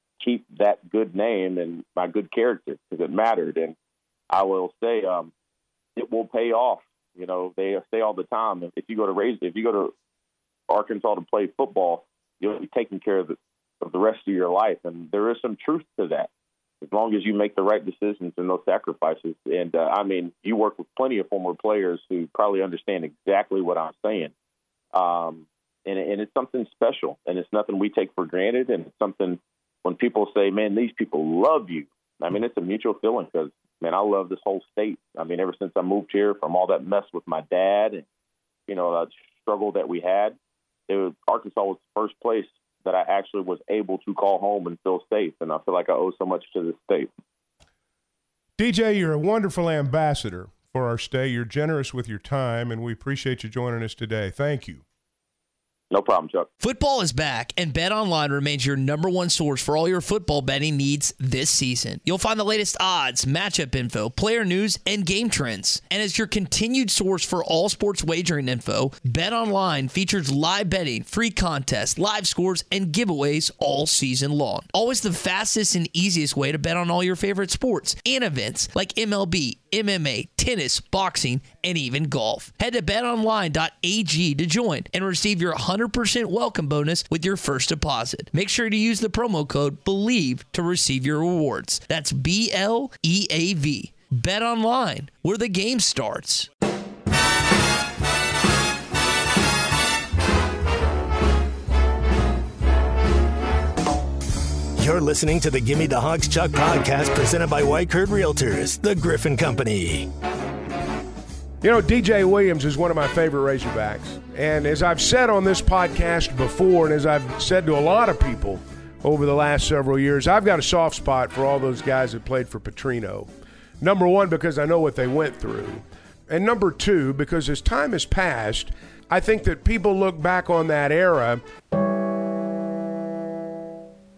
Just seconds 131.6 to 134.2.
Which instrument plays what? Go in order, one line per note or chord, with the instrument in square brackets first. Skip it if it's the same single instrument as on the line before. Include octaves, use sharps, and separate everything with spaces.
[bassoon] E3 [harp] G3 [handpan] C#5